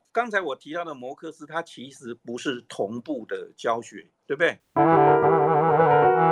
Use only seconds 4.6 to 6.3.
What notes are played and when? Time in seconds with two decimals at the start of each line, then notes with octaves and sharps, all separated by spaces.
4.76 D3 E4
4.87 E3
4.92 D3 G4
5.07 A#4
5.22 D3 G4
5.30 E3
5.39 D3
5.47 E3
5.54 D3
5.62 E3
5.68 D3 A#4
5.78 E3 B4
5.86 D3 A#4
6.02 F#4
6.14 E3